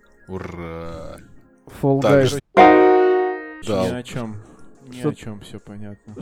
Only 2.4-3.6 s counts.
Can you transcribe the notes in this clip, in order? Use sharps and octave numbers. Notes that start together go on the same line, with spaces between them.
D#4 F#4 A#4 C5 F5 F#5